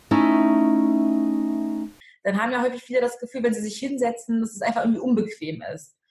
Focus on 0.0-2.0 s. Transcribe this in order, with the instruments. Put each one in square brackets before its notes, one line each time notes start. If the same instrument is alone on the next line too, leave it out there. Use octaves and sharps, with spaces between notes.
[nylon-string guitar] A3 C#4 D#4 E4 E5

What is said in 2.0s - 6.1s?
dann haben ja häufig viele das Gefühl, wenn sie sich hinsetzen, dass es einfach irgendwie unbequem ist.